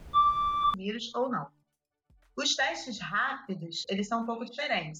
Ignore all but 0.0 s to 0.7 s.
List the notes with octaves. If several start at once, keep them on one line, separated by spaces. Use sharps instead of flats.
D6